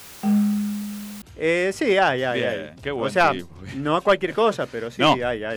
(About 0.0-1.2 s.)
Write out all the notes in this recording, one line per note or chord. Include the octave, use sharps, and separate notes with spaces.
G#3